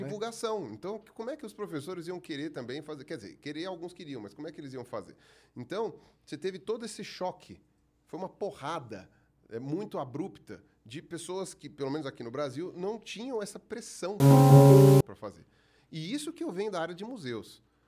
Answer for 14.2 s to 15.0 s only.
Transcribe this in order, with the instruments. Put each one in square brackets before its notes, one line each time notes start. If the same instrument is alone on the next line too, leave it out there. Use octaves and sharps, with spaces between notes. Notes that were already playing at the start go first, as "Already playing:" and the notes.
Already playing: [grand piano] C#3
C4
C#3
G3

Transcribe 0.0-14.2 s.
divulgação. Então, como é que os professores iam querer também fazer? Quer dizer, querer alguns queriam, mas como é que eles iam fazer? Então, você teve todo esse choque. Foi uma porrada é, muito abrupta de pessoas que, pelo menos aqui no Brasil, não tinham essa pressão